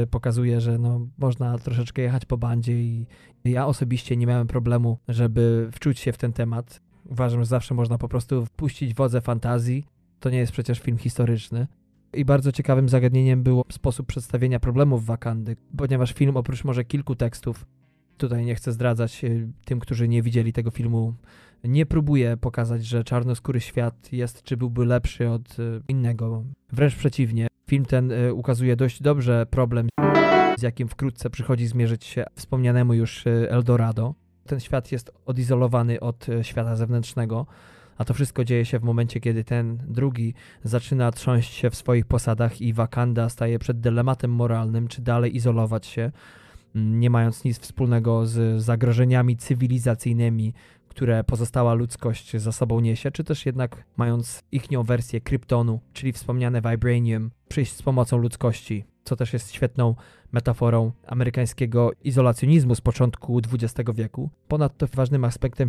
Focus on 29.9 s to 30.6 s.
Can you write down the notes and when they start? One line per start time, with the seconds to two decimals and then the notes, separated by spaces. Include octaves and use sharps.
29.98 D3 G3
30.15 E4
30.32 F#4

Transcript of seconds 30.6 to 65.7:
z jakim wkrótce przychodzi zmierzyć się wspomnianemu już Eldorado. Ten świat jest odizolowany od świata zewnętrznego a to wszystko dzieje się w momencie, kiedy ten drugi zaczyna trząść się w swoich posadach i Wakanda staje przed dylematem moralnym, czy dalej izolować się, mm, nie mając nic wspólnego z zagrożeniami cywilizacyjnymi, które pozostała ludzkość za sobą niesie, czy też jednak mając ichnią wersję Kryptonu, czyli wspomniane Vibranium, przyjść z pomocą ludzkości co też jest świetną metaforą amerykańskiego izolacjonizmu z początku XX wieku. Ponadto ważnym aspektem